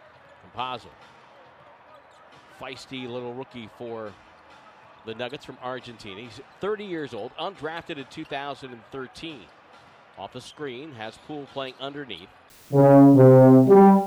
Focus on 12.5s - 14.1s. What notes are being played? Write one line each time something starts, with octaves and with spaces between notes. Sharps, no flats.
C#3
C3
G3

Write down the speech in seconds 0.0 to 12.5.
Campazzo. Feisty little rookie for the Nuggets from Argentina. He's 30 years old, undrafted in 2013. Off the screen, has Poole playing underneath,